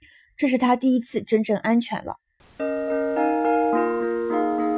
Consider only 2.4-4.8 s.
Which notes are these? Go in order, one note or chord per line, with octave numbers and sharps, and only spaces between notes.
C#4 A#4 D#5
C#4 A#4 D#5
D#4 A#4 F5 G#5
D#4 A#4 F5 G#5
A#3 F4 A#4
A#3 F4 A#4
A#3 D#4 G#4 F5
A#3 D#4 G#4 F5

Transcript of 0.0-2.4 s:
这是他第一次真正安全了，